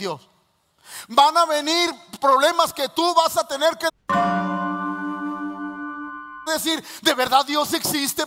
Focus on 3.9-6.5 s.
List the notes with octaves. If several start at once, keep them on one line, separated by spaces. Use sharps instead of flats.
F#3 G3 D4 F5 C6 D6 F#6